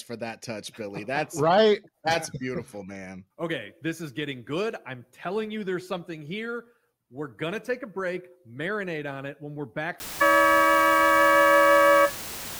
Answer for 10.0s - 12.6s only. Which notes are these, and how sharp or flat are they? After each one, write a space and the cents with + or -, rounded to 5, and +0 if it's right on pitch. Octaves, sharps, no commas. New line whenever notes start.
E4 -45 C#5 +40